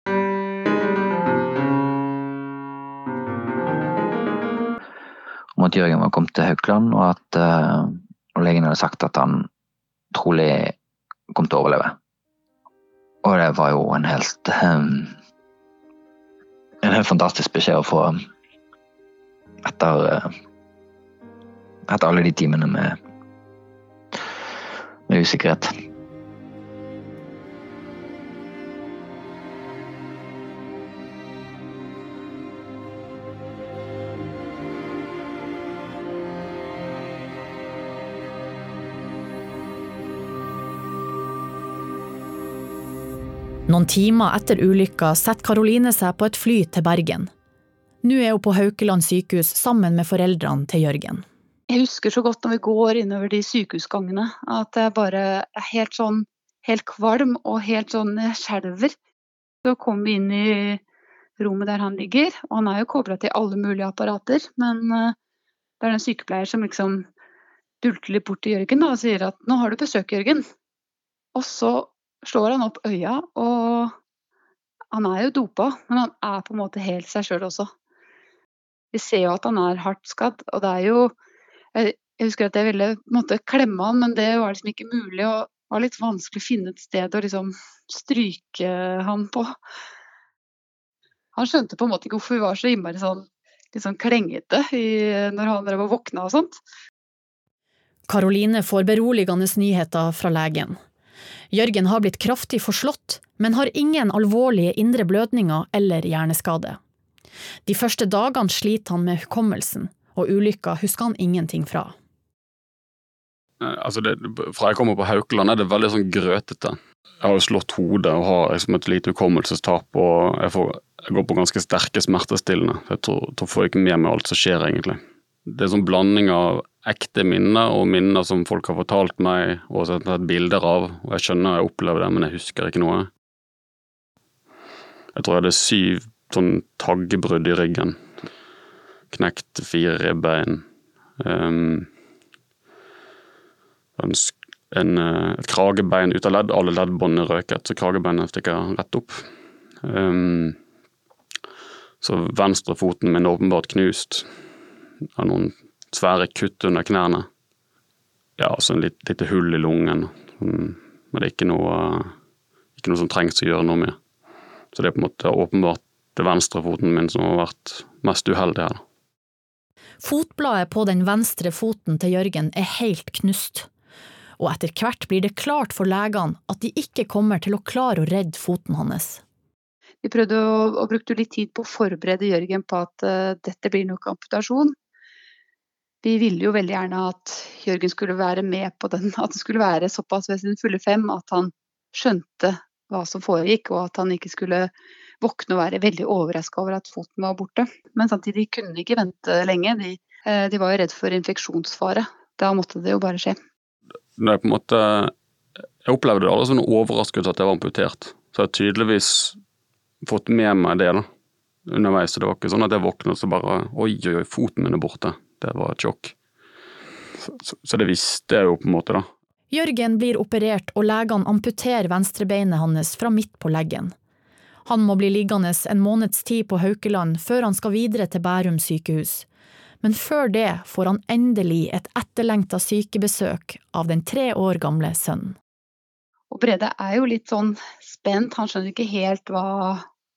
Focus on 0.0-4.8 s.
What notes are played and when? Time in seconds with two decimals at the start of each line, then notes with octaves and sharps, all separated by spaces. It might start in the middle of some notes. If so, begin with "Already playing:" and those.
0.06 G3
0.66 G#3
0.81 G3
0.96 G3
1.11 F3
1.26 C3
1.56 C#3
3.06 C3
3.26 A#2
3.47 C3
3.57 F3
3.67 D#3
3.81 F3
3.97 G#3
4.12 A#3
4.26 G#3
4.42 A#3
4.57 A#3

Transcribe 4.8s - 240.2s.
om at Jørgen var kommet til Haukeland, og at og legen hadde sagt at han trolig kom til å overleve. Og det var jo en helt En helt fantastisk beskjed å få etter, etter alle de timene med, med usikkerhet. Noen timer etter ulykka setter Karoline seg på et fly til Bergen. Nå er hun på Haukeland sykehus sammen med foreldrene til Jørgen. Jeg husker så godt når vi går innover de sykehusgangene, at jeg bare er helt sånn helt kvalm og helt sånn skjelver. Så kom vi inn i rommet der han ligger, og han er jo kobla til alle mulige apparater. Men eh, det er en sykepleier som liksom dulter litt bort til Jørgen da, og sier at 'nå har du besøk, Jørgen'. Og så slår han opp øya, og han er jo dopa, men han er på en måte helt seg sjøl også. Vi ser jo at han er hardt skadd, og det er jo Jeg, husker at jeg ville måtte klemme han, men det var liksom ikke mulig. og det var litt vanskelig å finne et sted å liksom stryke han på. Han skjønte på en måte ikke hvorfor vi var så innmari sånn, litt sånn klengete i, når han drev og våkna og sånt. Karoline får beroligende nyheter fra legen. Jørgen har blitt kraftig forslått, men har ingen alvorlige indre blødninger eller hjerneskade. De første dagene sliter han med hukommelsen, og ulykka husker han ingenting fra. Altså det, fra jeg kommer på Haukeland er det veldig sånn grøtete. Jeg har jo slått hodet og har liksom et lite hukommelsestap. og jeg, får, jeg går på ganske sterke smertestillende. Jeg tror, tror får ikke med meg alt som skjer, egentlig. Det er sånn blanding av ekte minner og minner som folk har fortalt meg og sett bilder av. og Jeg skjønner jeg opplever det, men jeg husker ikke noe. Jeg tror jeg hadde syv sånn taggebrudd i ryggen. Knekt fire ribbein. Um, en, eh, et kragebein ut av ledd. Alle leddbåndene røket, så kragebeinet stikker rett opp. Um, så venstrefoten min er åpenbart knust. av noen svære kutt under knærne. Ja, altså en litt, lite hull i lungen. Mm, Men det er ikke noe, ikke noe som trengs å gjøre noe med. Så det er på en måte åpenbart det venstrefoten min som har vært mest uheldig her. Fotbladet på den venstre foten til Jørgen er helt knust, og etter hvert blir det klart for legene at de ikke kommer til å klare å redde foten hans. Vi prøvde å, og brukte litt tid på å forberede Jørgen på at uh, dette blir nok amputasjon. Vi ville jo veldig gjerne at Jørgen skulle være med på den, at det skulle være såpass ved sin fulle fem at han skjønte hva som foregikk, og at han ikke skulle våkne og være veldig overraska over at foten var borte. Men samtidig kunne de ikke vente lenge. De, eh, de var jo redd for infeksjonsfare. Da måtte det jo bare skje. Nei, på en måte Jeg opplevde det aldri som en overraskelse at jeg var amputert. Så jeg har tydeligvis fått med meg det da, underveis. Så det var ikke sånn at jeg våknet og så bare Oi, oi, oi, foten min er borte. Det var et sjokk. Så, så, så det visste jeg jo på en måte, da. Jørgen blir operert og legene amputerer venstrebeinet hans fra midt på leggen. Han må bli liggende en måneds tid på Haukeland før han skal videre til Bærum sykehus. Men før det får han endelig et etterlengta sykebesøk av den tre år gamle sønnen. Og Brede er jo litt sånn spent, han skjønner ikke helt hva